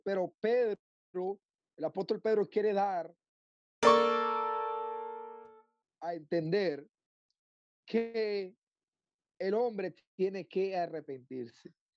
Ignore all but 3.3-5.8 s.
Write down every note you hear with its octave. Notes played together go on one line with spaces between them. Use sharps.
A#3 A4 D5 C#6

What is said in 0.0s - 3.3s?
Pero Pedro, el apóstol Pedro quiere dar